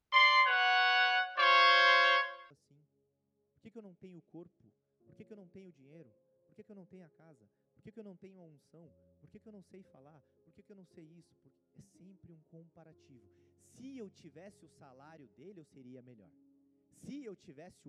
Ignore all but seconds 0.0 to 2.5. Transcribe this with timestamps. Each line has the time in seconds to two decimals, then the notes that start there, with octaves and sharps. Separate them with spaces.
0.13 D5 C6
0.46 B4 C#5 F#5
1.38 F4 C5 C#5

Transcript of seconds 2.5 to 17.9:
assim? Por que, que eu não tenho corpo? Por que, que eu não tenho dinheiro? Por que, que eu não tenho a casa? Por que, que eu não tenho a unção? Por que, que eu não sei falar? Por que, que eu não sei isso? Porque é sempre um comparativo. Se eu tivesse o salário dele, eu seria melhor. Se eu tivesse